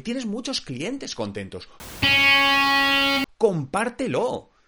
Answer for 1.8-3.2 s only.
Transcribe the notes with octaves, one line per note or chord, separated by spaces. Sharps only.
C#4